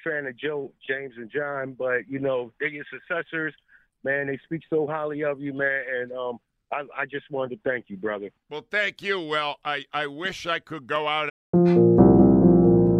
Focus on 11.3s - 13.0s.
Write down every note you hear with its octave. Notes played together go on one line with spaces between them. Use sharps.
F3
A#2
C2
C2
F3
A#2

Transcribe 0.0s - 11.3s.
fan of Joe, James, and John. But you know, they're your successors, man. They speak so highly of you, man. And um, I, I just wanted to thank you, brother. Well, thank you. Well, I, I wish I could go out